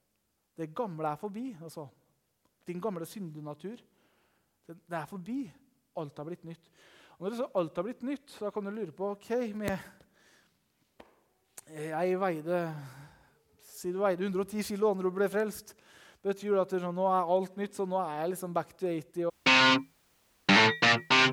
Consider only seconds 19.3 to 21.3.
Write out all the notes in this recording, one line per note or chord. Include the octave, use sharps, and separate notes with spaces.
C3
G2
A2
A#2
C3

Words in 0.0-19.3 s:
Det gamle er forbi. altså Din gamle syndenatur. Det, er forbi. Alt har blitt nytt. Og når det så alt har blitt nytt, da kan du lure på ok, med Jeg veide Si du veide 110 kg og andre ble frelst. Betyr det at nå er alt nytt, så nå er jeg liksom back to 80